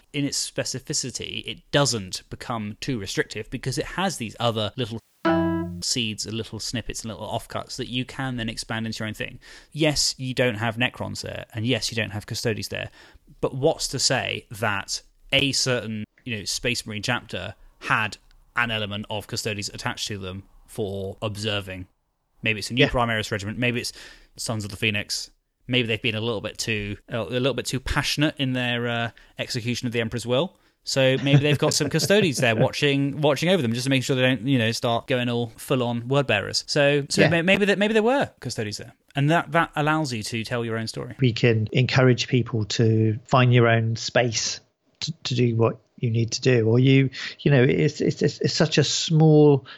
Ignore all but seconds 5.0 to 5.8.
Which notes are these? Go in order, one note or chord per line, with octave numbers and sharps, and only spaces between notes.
F#2 F3 E4 E6